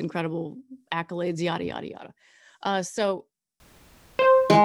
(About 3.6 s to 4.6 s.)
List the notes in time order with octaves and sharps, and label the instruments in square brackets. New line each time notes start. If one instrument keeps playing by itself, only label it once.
[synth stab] C5
[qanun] G#3